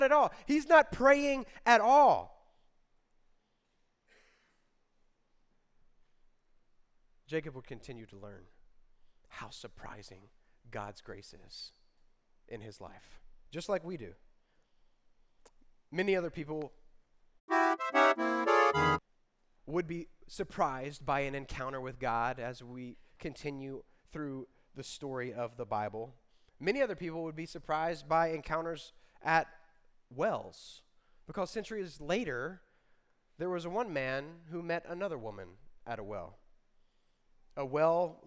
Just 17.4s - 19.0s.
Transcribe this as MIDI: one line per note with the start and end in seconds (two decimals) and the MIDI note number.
17.50 17.73 64
17.50 17.73 66
17.50 17.73 67
17.79 17.89 72
17.79 17.89 76
17.94 18.11 61
17.94 18.11 63
17.94 18.11 67
17.94 18.11 73
17.94 18.11 76
17.94 18.11 78
18.18 18.44 58
18.18 18.44 60
18.18 18.44 64
18.46 18.70 65
18.46 18.70 68
18.46 18.70 69
18.46 18.70 73
18.46 18.70 74
18.74 18.95 40
18.74 18.95 50
18.74 18.95 51
18.74 18.95 68
18.74 18.95 77
18.74 18.95 83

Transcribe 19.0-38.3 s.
would be surprised by an encounter with God as we continue through the story of the Bible. Many other people would be surprised by encounters at wells, because centuries later, there was one man who met another woman at a well. A well